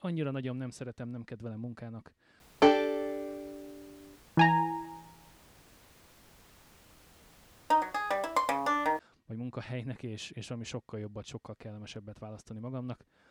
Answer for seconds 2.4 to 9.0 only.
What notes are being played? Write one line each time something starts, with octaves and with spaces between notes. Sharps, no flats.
D4 G4 A4
E3 G#5 A#5
D#4
F#3
G#4
G3
E4
C6
C#3
D4
D#3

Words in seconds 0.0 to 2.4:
Annyira nagyon nem szeretem, nem kedvelem munkának,